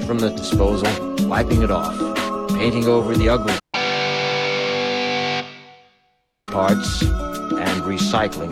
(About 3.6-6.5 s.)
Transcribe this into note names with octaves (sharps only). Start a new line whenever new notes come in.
G3 B3